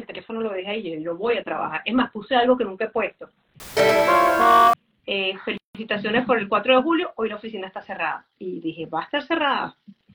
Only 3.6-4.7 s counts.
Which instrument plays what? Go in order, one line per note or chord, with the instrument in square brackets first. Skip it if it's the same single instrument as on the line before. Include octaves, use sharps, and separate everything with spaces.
[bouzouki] G3 E4 A4
E4
[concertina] F4 C5 C#5
A#3 F#4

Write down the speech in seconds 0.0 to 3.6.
el teléfono lo dejé ahí, yo voy a trabajar. Es más, puse algo que nunca he puesto.